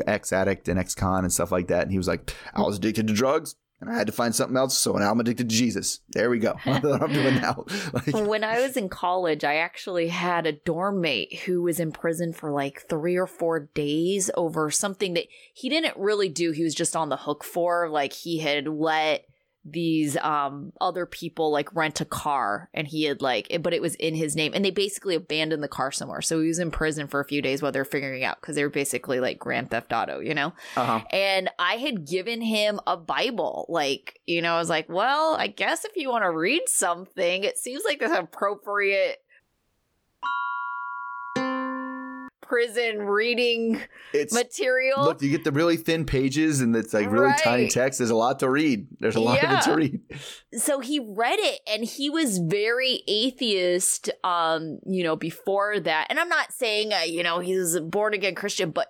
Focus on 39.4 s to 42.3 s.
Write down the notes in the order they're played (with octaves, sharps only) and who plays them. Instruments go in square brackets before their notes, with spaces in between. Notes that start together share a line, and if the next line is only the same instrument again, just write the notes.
[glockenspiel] B5 C#6 F6
[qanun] C4 [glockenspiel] A6